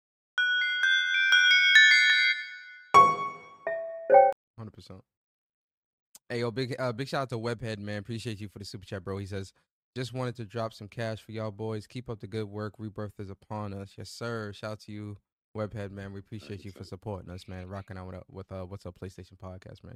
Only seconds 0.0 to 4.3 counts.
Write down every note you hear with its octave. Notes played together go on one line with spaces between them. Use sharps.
F#6
C7
G6
D7
F#6
C#7
A6
C7
A6
C#6
E5
C5 C#5 G5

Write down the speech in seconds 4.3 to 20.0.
Hundred percent. Hey yo, big uh, big shout out to Webhead man. Appreciate you for the super chat, bro. He says, just wanted to drop some cash for y'all boys. Keep up the good work. Rebirth is upon us. Yes, sir. Shout out to you, Webhead man. We appreciate you, for supporting us, man. Rocking out with uh, with uh, what's up PlayStation podcast, man.